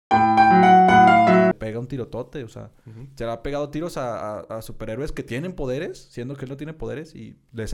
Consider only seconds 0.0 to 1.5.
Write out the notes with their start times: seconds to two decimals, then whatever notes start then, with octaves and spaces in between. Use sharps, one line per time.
0.11 A2 G5
0.37 G5
0.50 F#3
0.63 F#5
0.88 A2 F#5
1.07 F5
1.27 F#3 E5